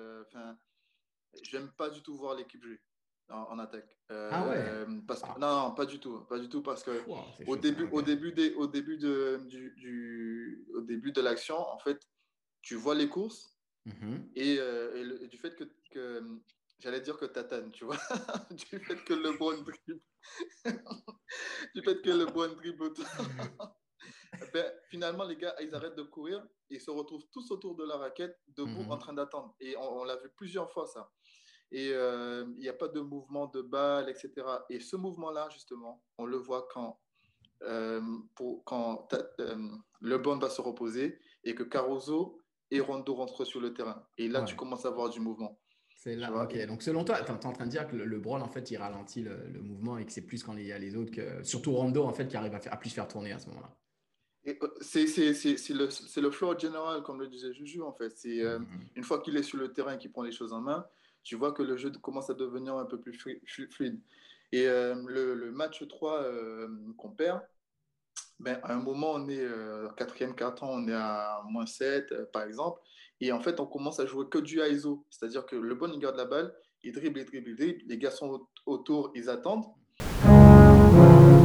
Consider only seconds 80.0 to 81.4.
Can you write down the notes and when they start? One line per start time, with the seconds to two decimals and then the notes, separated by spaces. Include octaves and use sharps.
80.23 F#1 C#2 G#3
80.94 A2 C#3 E3 F3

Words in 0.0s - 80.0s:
Enfin J'aime pas du tout voir l'équipe jouer en, attaque. Euh, ah ouais parce que, ah. non, non, pas du tout. Pas du tout parce que au, début, au, début des, au début de, du, du au début de l'action, en fait, tu vois les courses mm-hmm. et, euh, et, du fait que, que j'allais dire que Tatane, tu vois, du fait que le bon dribble, du fait que le bon dribble ben, finalement, les gars, ils arrêtent de courir et se retrouvent tous autour de la raquette, debout, mhm. en train d'attendre. Et on, l'a vu plusieurs fois, ça. Et euh, il n'y a pas de mouvement de balle, etc. Et ce mouvement-là, justement, on le voit quand, euh, pour, quand euh, le bon va se reposer et que Caruso et Rondo rentre sur le terrain. Et là, tu commences à voir du mouvement. C'est là, ok. Donc, selon toi, tu es en train de dire que le, brawl, en fait, il ralentit le, mouvement et que c'est plus quand il y a les autres, que, surtout Rondo, en fait, qui arrive à, faire, à plus faire tourner à ce moment-là. Euh, c'est le, le flow général, comme le disait Juju, en fait. C'est euh, mm-hmm. une fois qu'il est sur le terrain et qu'il prend les choses en main, tu vois que le jeu commence à devenir un peu plus fluide. Et euh, le, match 3 qu'on perd, ben, à un moment, on est quatrième quart on est à moins 7, par exemple. Et en fait, on commence à jouer que du ISO. C'est-à-dire que le bon, il garde la balle, il dribble, il dribble, il dribble. Les gars sont autour, ils attendent.